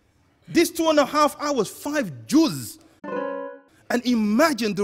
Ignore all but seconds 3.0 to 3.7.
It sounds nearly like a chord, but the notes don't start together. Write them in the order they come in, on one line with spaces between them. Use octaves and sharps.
D4 C5 B4 C#4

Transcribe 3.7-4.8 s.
And imagine the